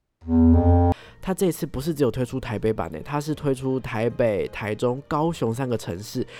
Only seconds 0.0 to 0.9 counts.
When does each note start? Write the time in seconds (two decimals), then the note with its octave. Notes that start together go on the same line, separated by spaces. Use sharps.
0.24 E2
0.53 F2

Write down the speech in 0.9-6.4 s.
它这次不是只有推出台北版的，它是推出台北、台中、高雄三个城市。